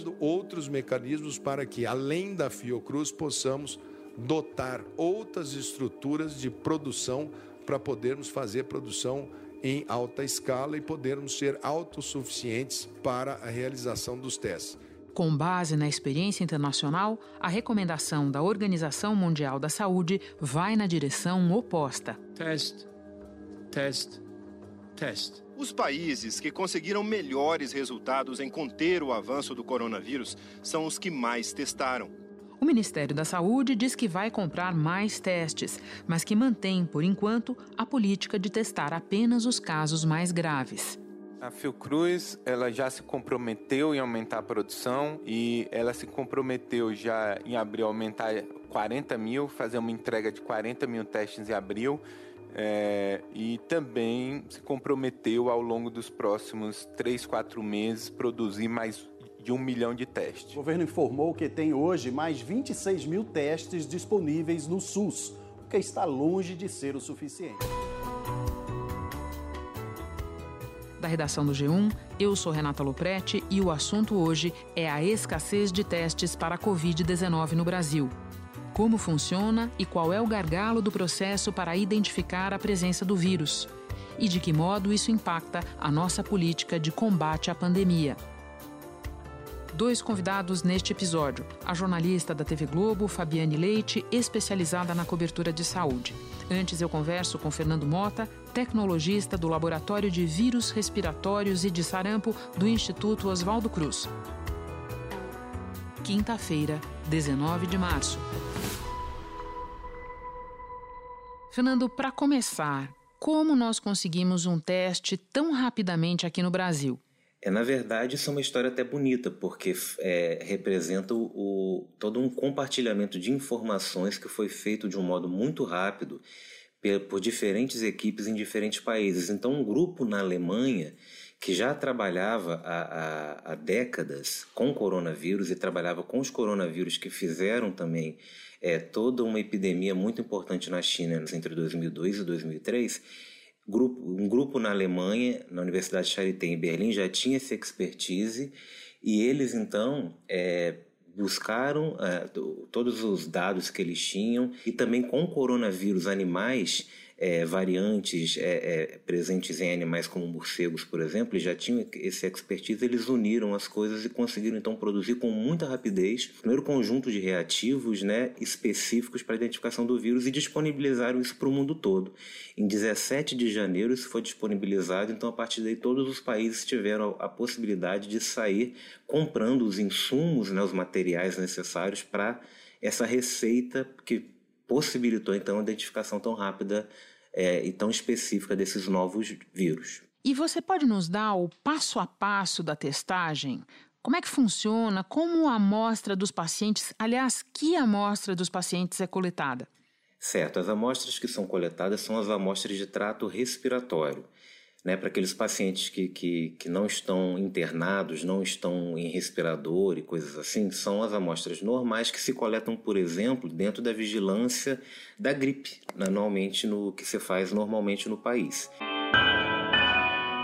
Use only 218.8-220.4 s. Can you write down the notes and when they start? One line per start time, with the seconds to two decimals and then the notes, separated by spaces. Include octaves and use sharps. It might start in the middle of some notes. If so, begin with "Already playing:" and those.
Already playing: A3 D4 G4 C5
219.14 A3 E4 B4 E6 G6
219.73 B3 F#4 B4 F#6 A6